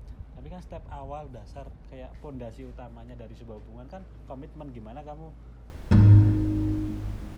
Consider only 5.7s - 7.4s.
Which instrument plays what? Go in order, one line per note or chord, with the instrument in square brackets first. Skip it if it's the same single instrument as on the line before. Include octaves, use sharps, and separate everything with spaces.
[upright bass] G#1 D#4